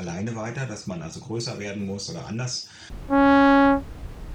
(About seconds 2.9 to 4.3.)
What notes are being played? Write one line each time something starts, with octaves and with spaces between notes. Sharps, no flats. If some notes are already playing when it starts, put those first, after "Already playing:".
C#4